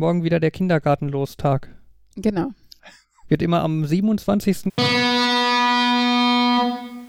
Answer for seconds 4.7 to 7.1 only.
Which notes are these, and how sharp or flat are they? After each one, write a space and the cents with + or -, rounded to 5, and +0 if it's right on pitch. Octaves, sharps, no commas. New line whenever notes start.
B3 -20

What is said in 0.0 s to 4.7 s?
morgen wieder der Kindergartenlostag. Genau. Wird immer am 27.